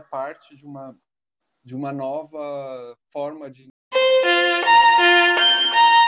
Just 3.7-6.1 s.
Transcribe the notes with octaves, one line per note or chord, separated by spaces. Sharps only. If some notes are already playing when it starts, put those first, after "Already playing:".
C5
F4
A#5
F4
G6
A#5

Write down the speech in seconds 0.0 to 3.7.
parte de uma de uma nova forma de